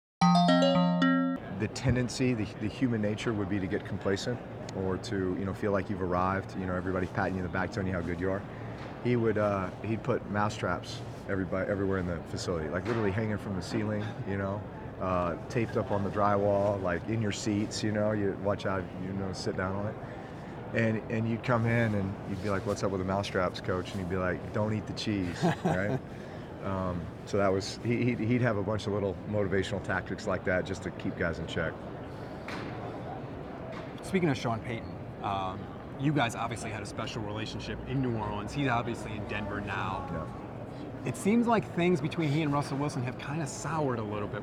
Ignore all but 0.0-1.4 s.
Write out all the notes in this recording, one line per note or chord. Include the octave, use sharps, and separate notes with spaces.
F3 G5
F5
C4 D#5
C#5
F3
C4